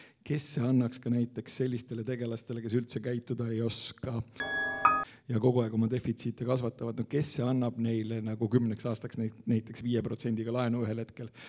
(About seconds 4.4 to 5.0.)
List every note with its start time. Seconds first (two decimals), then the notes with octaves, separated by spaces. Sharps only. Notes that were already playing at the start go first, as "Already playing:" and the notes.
Already playing: G#6
4.85 D#6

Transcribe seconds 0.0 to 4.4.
kes annaks ka näiteks sellistele tegelastele, kes üldse käituda ei oska